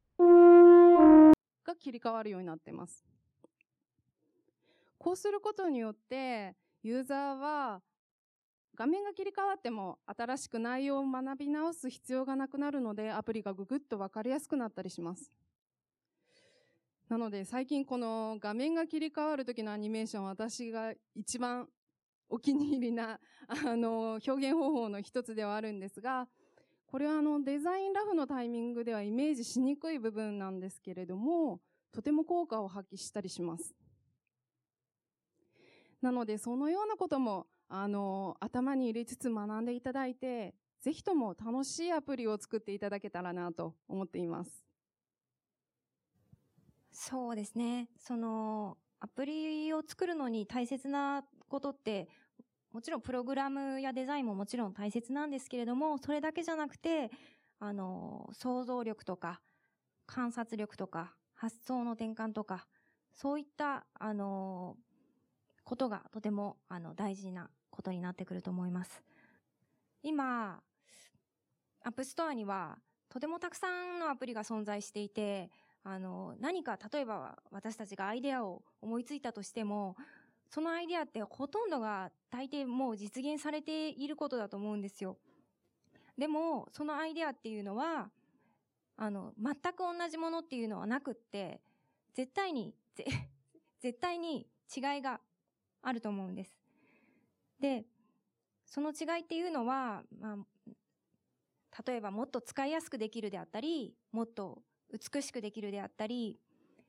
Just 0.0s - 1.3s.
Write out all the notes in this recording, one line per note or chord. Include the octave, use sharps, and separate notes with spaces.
F4
D#4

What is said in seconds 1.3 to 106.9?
が切り替わるようになってます。こうすることによって、ユーザーは画面が切り替わっても新しく内容を学び直す必要がなくなるのでアプリがぐぐっとわかりやすくなったりします。なので最近この画面が切り替わる時のアニメーション私が一番お気に入りなあの表現方法の一つではあるんですが、これはあのデザインラフのタイミングではイメージしにくい部分なんですけれども、とても効果を発揮したりします。なので、そのようなことも、あの、頭に入れつつ学んでいただいて、ぜひとも楽しいアプリを作っていただけたらなと思っています。そうですね。その、アプリを作るのに大切なことって、もちろんプログラムやデザインももちろん大切なんですけれども、それだけじゃなくて、あの、想像力とか、観察力とか、発想の転換とか、そういった、あの、ことがとてもあの大事なことになってくると思います。今、App Store には とてもたくさんのアプリが存在していて、あの、何か例えば私たちがアイデアを思いついたとしても、そのアイデアってほとんどが大抵もう実現されていることだと思うんですよ。でも、そのアイデアっていうのは、あの、全く同じものっていうのはなくって、絶対に、ぜ絶対に違いがあると思うんです。で、その違いっていうのは、まあ、例えばもっと使いやすくできるであったり、もっと美しくできるであったり、